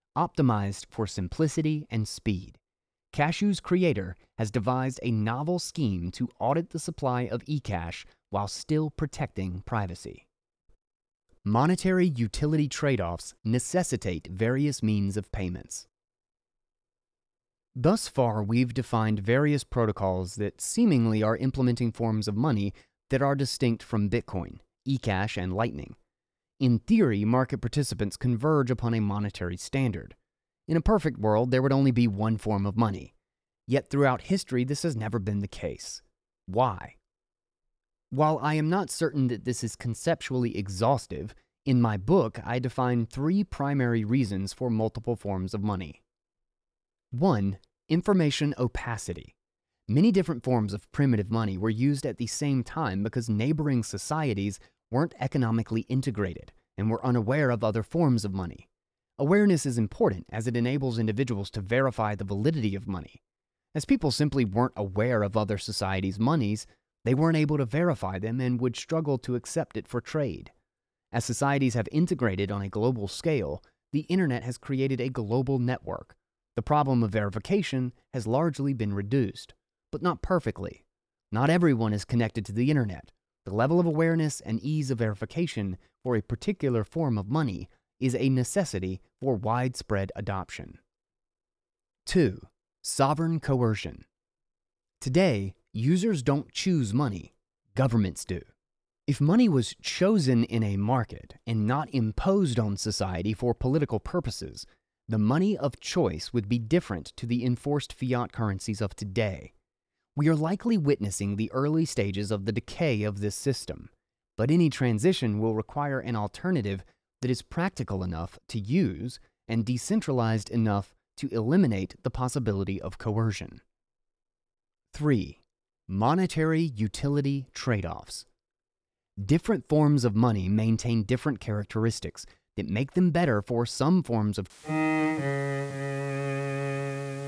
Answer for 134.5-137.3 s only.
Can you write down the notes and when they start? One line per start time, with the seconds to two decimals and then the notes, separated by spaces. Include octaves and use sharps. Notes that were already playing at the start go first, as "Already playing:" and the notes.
134.67 D#3
135.21 C#3
135.77 C#3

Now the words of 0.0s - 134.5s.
optimized for simplicity and speed. Cashu's creator has devised a novel scheme to audit the supply of eCash while still protecting privacy. Monetary utility trade offs necessitate various means of payments. Thus far, we've defined various protocols that seemingly are implementing forms of money that are distinct from Bitcoin, eCash and Lightning. In theory, market participants converge upon a monetary standard. In a perfect world, there would only be one form of money. Yet throughout history, this has never been the case. Why? While I am not certain that this is conceptually exhaustive, in my book I define three primary reasons for multiple forms of money. 1. Information opacity. Many different forms of primitive money were used at the same time because neighboring societies weren't economically integrated and were unaware of other forms of money. Awareness is important as it enables individuals to verify the validity of money. As people simply weren't aware of other societies' monies, they weren't able to verify them and would struggle to accept it for trade. As societies have integrated on a global scale, the internet has created a global network. The problem of verification has largely been reduced but not perfectly. Not everyone is connected to the internet. The level of awareness and ease of verification for a particular form of money is a necessity for widespread adoption. 2. Sovereign coercion. Today, users don't choose money, governments do. If money was chosen in a market and not imposed on society for political purposes, the money of choice would be different to the enforced fiat currencies of today. We are likely witnessing the early stages of the decay of this system, but any transition will require an alternative that is practical enough to use and decentralized enough to eliminate the possibility of coercion. 3. Monetary utility trade offs. Different forms of money maintain different characteristics that make them better for some forms of